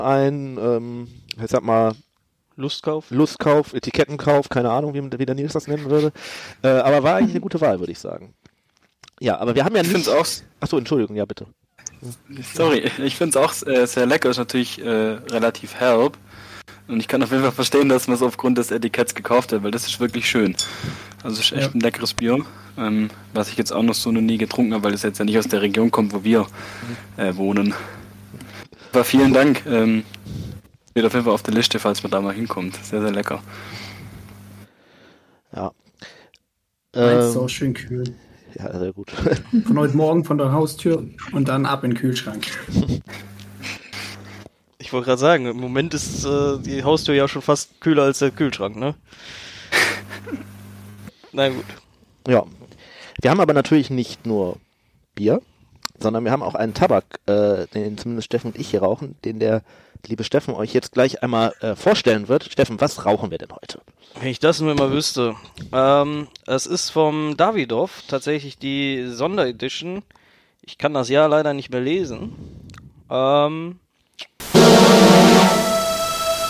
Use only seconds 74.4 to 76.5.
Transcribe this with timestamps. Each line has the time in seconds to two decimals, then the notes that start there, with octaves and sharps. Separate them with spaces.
74.54 E3 F#3 G3 A3 A#3
75.46 E5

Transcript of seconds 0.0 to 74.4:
ein, ähm, ich sag mal, Lustkauf? Lustkauf, Etikettenkauf, keine Ahnung, wie, wie der Nils das nennen würde. Äh, aber war eigentlich eine gute Wahl, würde ich sagen. Ja, aber wir haben ja nicht. Ich finde auch. Achso, Entschuldigung, ja bitte. Sorry, ich finde es auch äh, sehr lecker, ist natürlich äh, relativ herb. Und ich kann auf jeden Fall verstehen, dass man es aufgrund des Etiketts gekauft hat, weil das ist wirklich schön. Also es ist echt ja. ein leckeres Bier, ähm, was ich jetzt auch noch so noch nie getrunken habe, weil es jetzt ja nicht aus der Region kommt, wo wir äh, wohnen. Aber vielen Dank. Ähm, steht auf jeden Fall auf der Liste, falls man da mal hinkommt. Sehr, sehr lecker. Ja. Ähm, ist auch schön kühl. Ja, sehr gut. Von heute Morgen von der Haustür und dann ab in den Kühlschrank. Ich wollte gerade sagen, im Moment ist äh, die Haustür ja schon fast kühler als der Kühlschrank, ne? Na gut. Ja. Wir haben aber natürlich nicht nur Bier, sondern wir haben auch einen Tabak, äh, den zumindest Steffen und ich hier rauchen, den der liebe Steffen euch jetzt gleich einmal äh, vorstellen wird. Steffen, was rauchen wir denn heute? Wenn ich das nur mal wüsste. Ähm, es ist vom Davidoff tatsächlich die Sonderedition. Ich kann das Jahr leider nicht mehr lesen. Ähm,